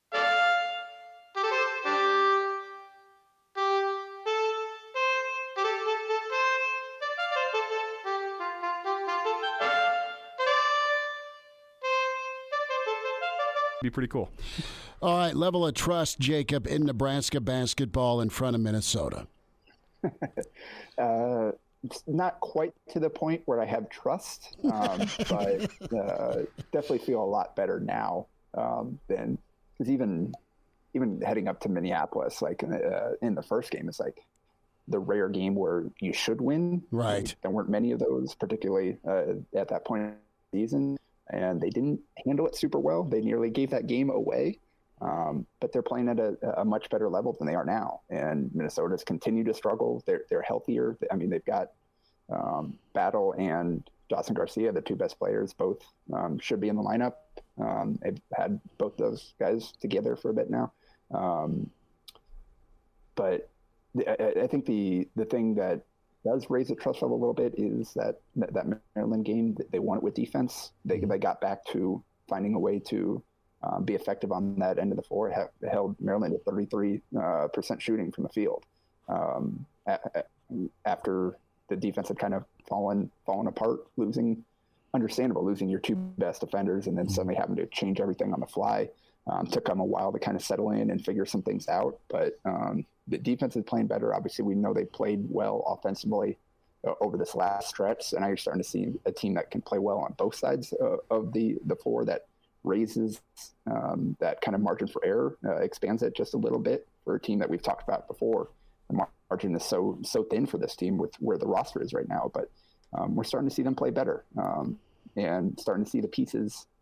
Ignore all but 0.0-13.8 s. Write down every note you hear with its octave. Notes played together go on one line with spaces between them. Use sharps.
A4 D5 F5
G4
A4
C5
D4 G4
G4
A4
C5
G4
A4
A4
A4
C5
D5
F5
D5
C5
A4
A4
G4
F4
F4
G4
F4
A4
G5
A4 D5 F5
C5
D5
C5
D5
C5
A4
C5
F5
D5
D5